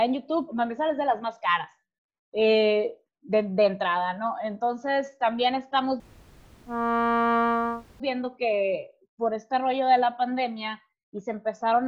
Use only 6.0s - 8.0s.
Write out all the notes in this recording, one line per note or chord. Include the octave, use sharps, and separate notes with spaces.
A#3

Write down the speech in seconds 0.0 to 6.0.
en YouTube, a empezar, es de las más caras eh, de, de entrada, ¿no? Entonces también estamos